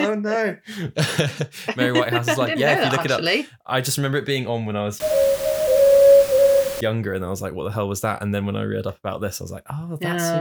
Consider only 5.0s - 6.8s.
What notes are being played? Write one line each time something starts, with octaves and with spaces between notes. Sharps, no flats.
D#5
C#5
D#5
C5
C#5
C5
C#5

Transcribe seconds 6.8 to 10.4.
younger, and I was like, what the hell was that? And then when I read up about this, I was like, oh, that's yeah.